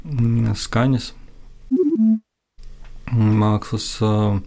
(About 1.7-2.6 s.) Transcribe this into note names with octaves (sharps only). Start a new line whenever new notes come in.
C4
F#4
D4
E4
A3